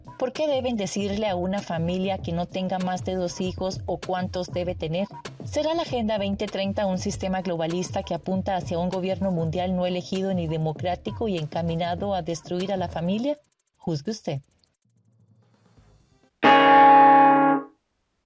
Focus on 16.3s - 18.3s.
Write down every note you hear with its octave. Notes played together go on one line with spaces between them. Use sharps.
D#3 C#4 G#4